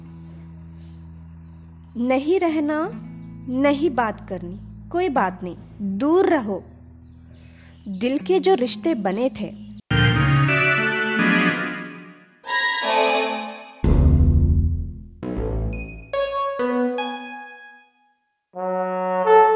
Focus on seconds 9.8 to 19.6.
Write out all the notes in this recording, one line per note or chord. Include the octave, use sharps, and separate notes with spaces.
D2 A#2 F3 G5
C#3 D#4
F#4 D5 E5
A3 F#4
F3 F#3 B3 D4 G#4 D#5
A#5 B5 G#6 A#6
A3 C4 A4 D5 G#5 D#6
E1 C#2
B1
A1
D#7
C#5
B3
G#5
F#3
A4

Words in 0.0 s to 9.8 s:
नहीं रहना, नहीं बात करनी, कोई बात नहीं। दूर रहो। दिल के जो रिश्ते बने थे,